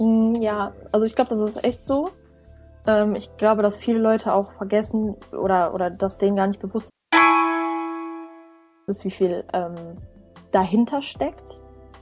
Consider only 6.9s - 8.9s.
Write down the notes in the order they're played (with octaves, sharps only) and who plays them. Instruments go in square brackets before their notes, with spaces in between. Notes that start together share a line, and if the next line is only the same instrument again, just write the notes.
[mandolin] E4 G#5 A#5 C#6